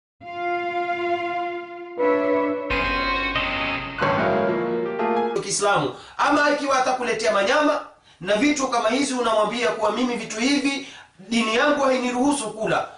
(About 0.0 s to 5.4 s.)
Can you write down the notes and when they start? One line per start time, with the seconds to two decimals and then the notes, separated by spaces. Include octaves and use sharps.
0.23 F4 F5
1.99 D4 B4 C#5 E5
2.70 G1 F#2 C#4 G#4 C5 D#7
2.85 F#4
3.36 C3 F#3 G#4 A4 D#5
3.99 A1 G2 D3 C6 F#6
4.17 F#3 G#3 E4 A#4 C#5 F5
4.47 F3 A#3
4.86 G4
4.99 A3 A#3 F4 G#4
5.16 G#5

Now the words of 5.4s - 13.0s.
ya kiislamu. Ama ikiwa atakuletea manyama na vitu kama hizi unamwambia kuwa mimi vitu hivi dini yangu hainiruhusu kula.